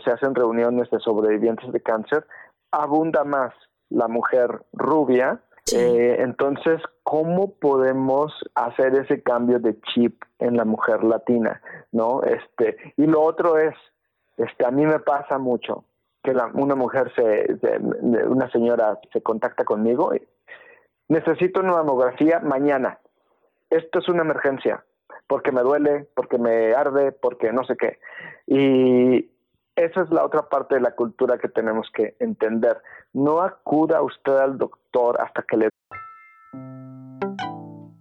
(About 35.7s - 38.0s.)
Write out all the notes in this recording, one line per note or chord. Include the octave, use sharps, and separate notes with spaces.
E6 A6 C7
C3
G3
A2 E3 D4 F#5 G5 B5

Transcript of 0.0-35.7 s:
se hacen reuniones de sobrevivientes de cáncer, abunda más la mujer rubia eh, entonces, ¿cómo podemos hacer ese cambio de chip en la mujer latina? ¿No? Este, y lo otro es, este, a mí me pasa mucho que una mujer se, una señora se contacta conmigo y necesito una mamografía mañana. Esto es una emergencia, porque me duele, porque me arde, porque no sé qué. Y esa es la otra parte de la cultura que tenemos que entender. No acuda usted al doctor hasta que le